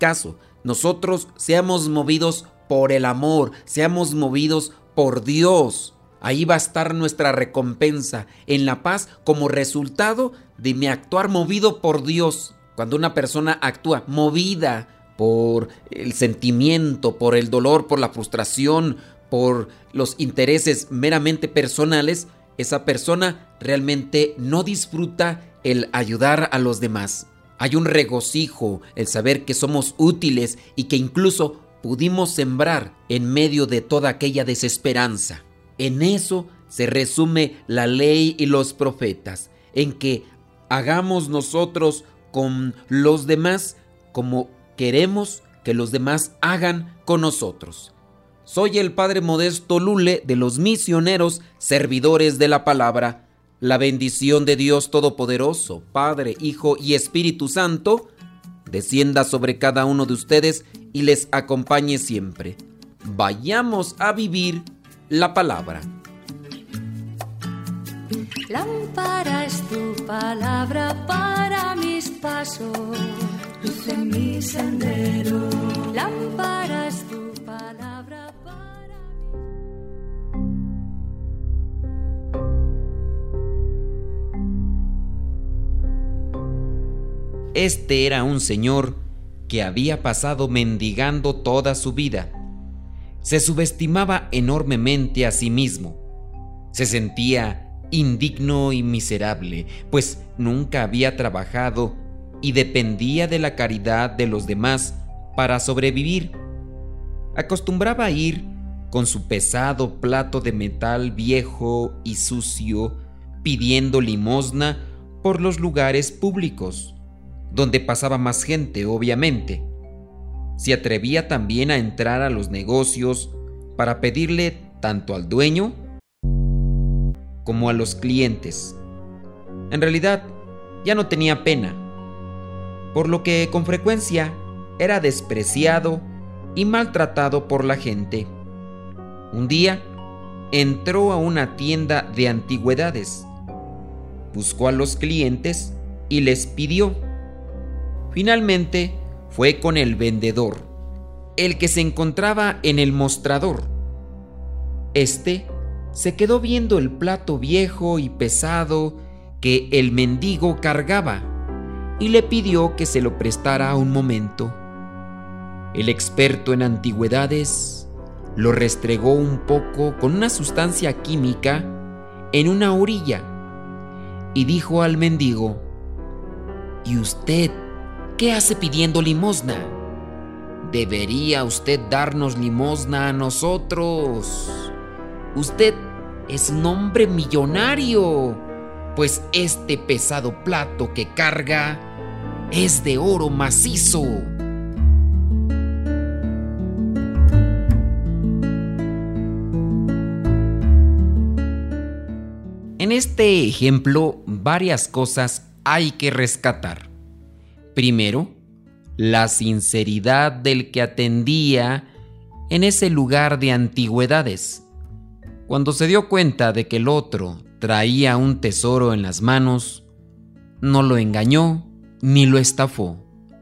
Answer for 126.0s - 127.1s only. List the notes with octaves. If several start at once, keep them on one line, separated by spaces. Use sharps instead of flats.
F#1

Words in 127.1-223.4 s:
como a los clientes. En realidad, ya no tenía pena, por lo que con frecuencia era despreciado y maltratado por la gente. Un día entró a una tienda de antigüedades, buscó a los clientes y les pidió. Finalmente fue con el vendedor, el que se encontraba en el mostrador. Este se quedó viendo el plato viejo y pesado que el mendigo cargaba y le pidió que se lo prestara un momento. El experto en antigüedades lo restregó un poco con una sustancia química en una orilla y dijo al mendigo, ¿Y usted qué hace pidiendo limosna? Debería usted darnos limosna a nosotros. Usted es un hombre millonario, pues este pesado plato que carga es de oro macizo. En este ejemplo, varias cosas hay que rescatar. Primero, la sinceridad del que atendía en ese lugar de antigüedades. Cuando se dio cuenta de que el otro traía un tesoro en las manos, no lo engañó ni lo estafó.